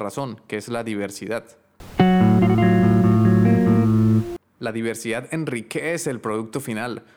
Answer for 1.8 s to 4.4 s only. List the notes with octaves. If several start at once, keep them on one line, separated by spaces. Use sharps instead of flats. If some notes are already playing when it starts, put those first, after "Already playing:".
F#3 F#4
A2
A2 F4
F#4
F#3 F4
A2
A2
F#3
A#3
A2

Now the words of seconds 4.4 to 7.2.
La diversidad enriquece el producto final.